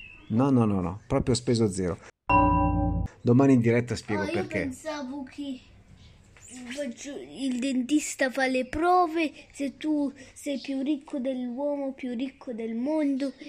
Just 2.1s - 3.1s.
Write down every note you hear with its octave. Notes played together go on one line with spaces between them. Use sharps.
A1 F2 D4 C#5 G5 B5